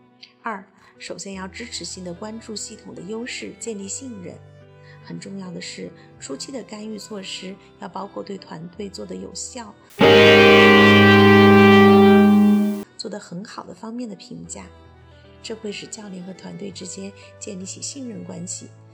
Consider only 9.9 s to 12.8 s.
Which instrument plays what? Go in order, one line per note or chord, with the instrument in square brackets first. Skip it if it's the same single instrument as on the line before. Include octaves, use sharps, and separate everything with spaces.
[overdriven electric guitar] G#3 D#4 [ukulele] C#4 A#4 D#5 [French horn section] G4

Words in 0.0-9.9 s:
二，首先要支持性的关注系统的优势，建立信任。很重要的是，初期的干预措施要包括对团队做的有效、